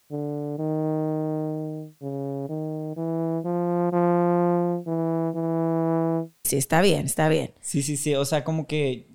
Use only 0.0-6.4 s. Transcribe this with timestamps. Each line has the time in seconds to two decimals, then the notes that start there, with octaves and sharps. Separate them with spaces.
0.11 D3
0.58 D#3
2.02 C#3
2.49 D#3
2.96 E3
3.45 F3
3.92 F3
4.87 E3
5.35 E3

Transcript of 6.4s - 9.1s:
sí, está bien, está bien. Sí, sí, sí, o sea, como que